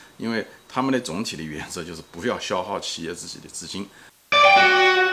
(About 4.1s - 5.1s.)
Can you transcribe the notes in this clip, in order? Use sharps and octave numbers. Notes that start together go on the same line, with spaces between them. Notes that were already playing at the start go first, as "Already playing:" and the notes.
D5
G5
F#4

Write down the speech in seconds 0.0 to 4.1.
因为他们的总体的原则就是不要消耗企业自己的资金，